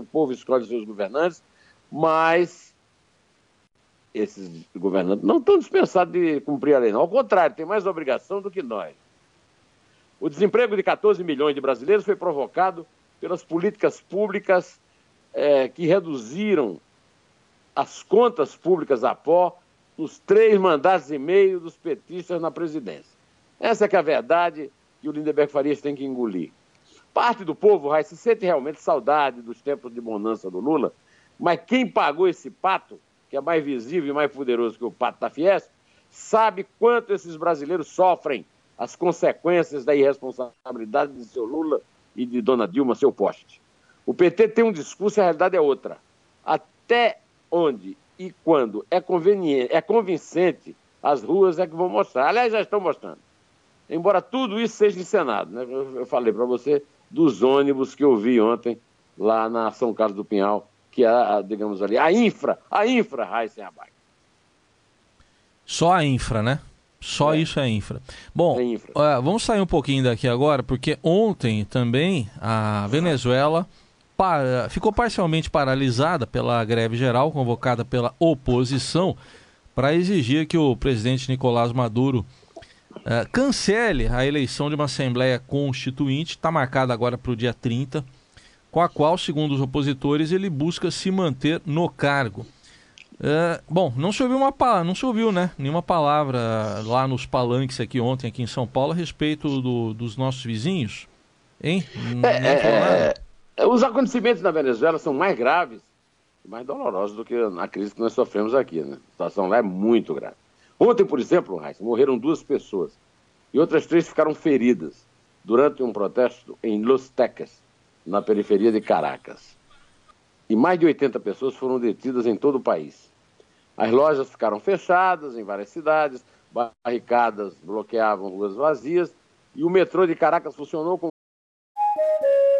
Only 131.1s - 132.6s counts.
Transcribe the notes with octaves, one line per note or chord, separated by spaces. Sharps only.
G#5
D#5
C#5